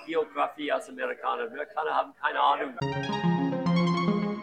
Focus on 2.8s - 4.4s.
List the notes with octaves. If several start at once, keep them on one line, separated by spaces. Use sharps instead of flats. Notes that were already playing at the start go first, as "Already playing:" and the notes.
C#3 A#5
C#3 G5
G#5
G#3 A#5
F3
C#3
C4
F3 C6
F3 C#6
C6
F3 C#6
G#3
G#3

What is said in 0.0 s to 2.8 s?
Geografie als Amerikaner. Amerikaner haben keine Ahnung,